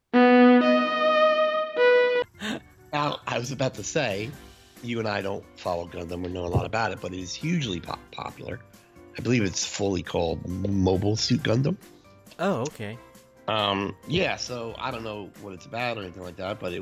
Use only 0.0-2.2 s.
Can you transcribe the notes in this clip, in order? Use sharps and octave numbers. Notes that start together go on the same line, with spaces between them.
B3
D#5
B4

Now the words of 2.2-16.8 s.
it. Now, I was about to say, you and I don't follow Gundam or know a lot about it, but it is hugely pop- popular. I believe it's fully called Mobile Suit Gundam. Oh, okay. Um, yeah, so I don't know what it's about or anything like that, but it